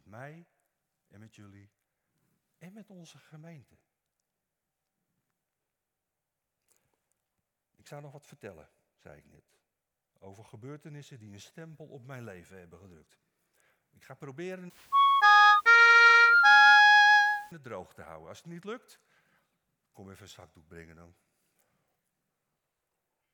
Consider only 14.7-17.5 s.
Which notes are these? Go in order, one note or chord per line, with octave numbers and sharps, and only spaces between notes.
C#6
G#5 D#6
A#4 F6
G#5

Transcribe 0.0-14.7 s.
mij en met jullie en met onze gemeente. Ik zou nog wat vertellen, zei ik net. Over gebeurtenissen die een stempel op mijn leven hebben gedrukt. Ik ga proberen